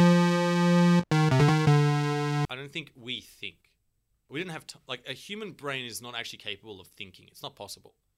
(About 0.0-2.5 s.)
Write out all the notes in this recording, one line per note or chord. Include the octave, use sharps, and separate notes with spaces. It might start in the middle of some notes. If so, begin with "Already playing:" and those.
Already playing: F3
D#3
C3
D3
D#3
D3